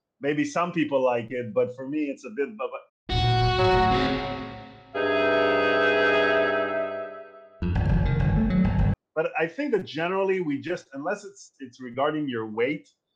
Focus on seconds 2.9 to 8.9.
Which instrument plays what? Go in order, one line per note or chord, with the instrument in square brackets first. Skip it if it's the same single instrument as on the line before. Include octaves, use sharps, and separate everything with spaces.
[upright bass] D2 A#2 [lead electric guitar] F#4
[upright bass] G3
[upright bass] A2 [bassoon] F#3
[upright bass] D3 A3
[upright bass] C#3 [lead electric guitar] C4 G#4
[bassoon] G2 [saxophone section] C3 D#4 G#4 [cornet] E5
[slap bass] F2
G#1
F1
D#3
G1
A3
F#3
G#1
G1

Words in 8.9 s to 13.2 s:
but I think that generally we just unless it's it's regarding your weight,